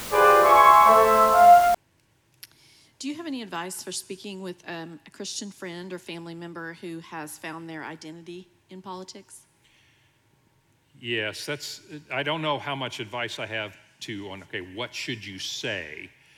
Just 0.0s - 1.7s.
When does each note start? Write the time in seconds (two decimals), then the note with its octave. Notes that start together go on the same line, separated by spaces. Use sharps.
0.12 F4 G4 G#4 B4 C5 D5
0.43 E5 G#5 C6 C#6
0.85 A3 A4 C5 E5
1.34 F5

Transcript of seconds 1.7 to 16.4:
Do you have any advice for speaking with um, a Christian friend or family member who has found their identity in politics? Yes, that's, I don't know how much advice I have to on, okay, what should you say